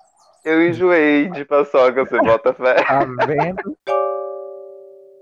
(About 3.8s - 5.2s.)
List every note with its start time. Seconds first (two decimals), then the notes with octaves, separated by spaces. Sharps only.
3.87 G4 C#5 D5 F5 G#5 D6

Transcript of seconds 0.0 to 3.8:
Eu enjoei de paçoca, você bota fé. Tá vendo?